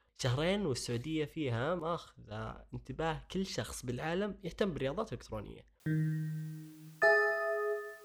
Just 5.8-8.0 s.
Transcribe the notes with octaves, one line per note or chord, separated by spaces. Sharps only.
D#3
G#4 E5 D#6 A6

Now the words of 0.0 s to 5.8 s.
شهرين والسعودية فيها ماخذة انتباه كل شخص بالعالم يهتم بالرياضات الإلكترونية.